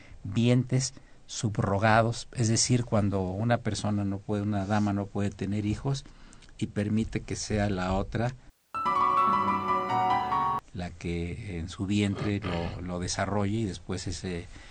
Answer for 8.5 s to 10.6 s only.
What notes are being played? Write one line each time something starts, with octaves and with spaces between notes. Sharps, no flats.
E6
F#3 B5 D6
C#6
B5 D6
F#3
C#6 E6
G2
B5 D6
F#3 B5 D6
F#3 B5 D6
A#2 F#5 A#5
D2 G5 B5
C#3 A#5 C#6